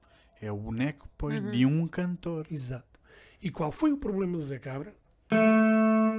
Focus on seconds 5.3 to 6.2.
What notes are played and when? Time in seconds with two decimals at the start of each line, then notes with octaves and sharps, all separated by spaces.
5.32 A3